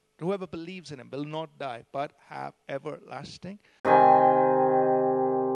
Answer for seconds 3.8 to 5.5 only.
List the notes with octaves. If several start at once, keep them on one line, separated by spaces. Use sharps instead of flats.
C3 D#3 G5 G#5